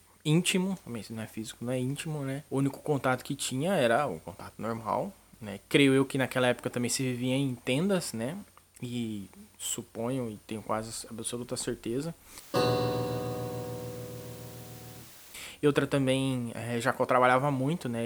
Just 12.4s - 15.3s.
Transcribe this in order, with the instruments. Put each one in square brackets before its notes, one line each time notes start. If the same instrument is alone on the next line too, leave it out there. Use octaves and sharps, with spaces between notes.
[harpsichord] A#1 D#2 B2 B3 A5